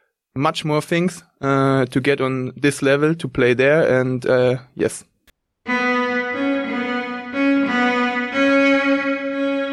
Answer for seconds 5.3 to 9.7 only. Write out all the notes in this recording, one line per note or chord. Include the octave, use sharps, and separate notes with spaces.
B3
C#4
B3
C#4
B3
C#4
C#4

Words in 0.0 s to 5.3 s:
much more things uh, to get on this level to play there, and uh, yes.